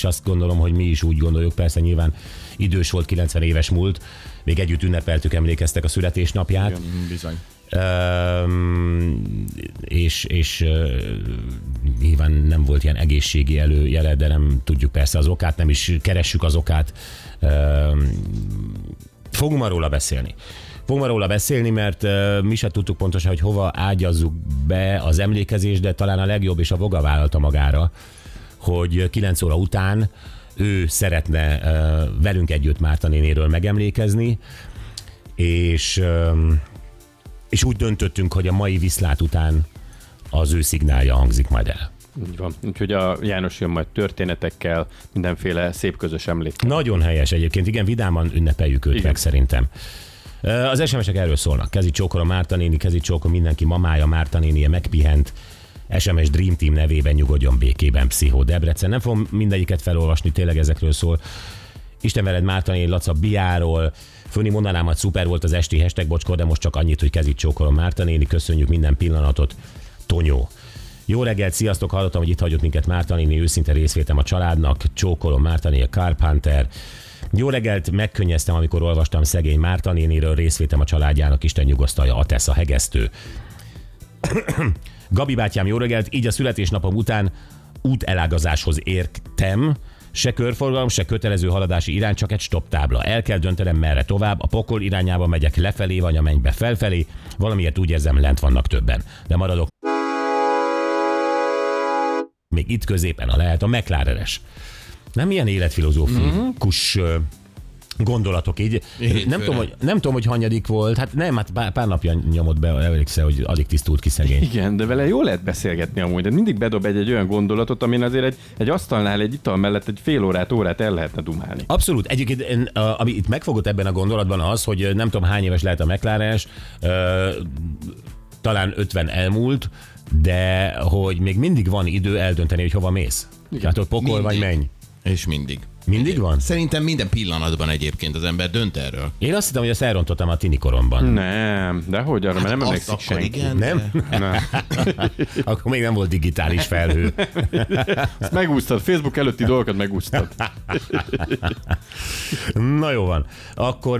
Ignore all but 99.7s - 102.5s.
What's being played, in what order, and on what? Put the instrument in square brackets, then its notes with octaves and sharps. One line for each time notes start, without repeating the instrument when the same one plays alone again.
[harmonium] C#4 E4 G#4 B4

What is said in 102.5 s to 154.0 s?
még itt középen, a lehet a McLarenes. Nem ilyen életfilozófikus mm-hmm. Gondolatok így. Nem tudom, hogy, nem tudom, hogy hanyadik volt. Hát nem, hát pár, pár napja nyomott be, emlékszel, hogy alig tisztult ki szegény. Igen, de vele jól lehet beszélgetni amúgy, de mindig bedob egy, egy olyan gondolatot, amin azért egy, egy asztalnál egy ital mellett egy fél órát, órát el lehetne dumálni. Abszolút. Egyébként ami itt megfogott ebben a gondolatban az, hogy nem tudom hány éves lehet a McLaren, talán 50 elmúlt, de hogy még mindig van idő eldönteni, hogy hova mész. Tehát, hogy pokol vagy Mindig. menj. És mindig. Mindig van? Szerintem minden pillanatban egyébként az ember dönt erről. Én azt hittem, hogy ezt elrontottam a tini koromban. Nem, de hogy arra, mert nem azt emlékszik akkor senki. igen. Nem? Nem. Akkor még nem volt digitális felhő. Ezt megúsztad, Facebook előtti dolgokat megúsztad. Na jó van. Akkor